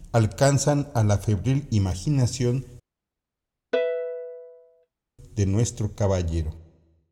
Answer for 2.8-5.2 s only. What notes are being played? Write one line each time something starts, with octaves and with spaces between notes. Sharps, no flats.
B4 E5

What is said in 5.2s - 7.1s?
de nuestro caballero.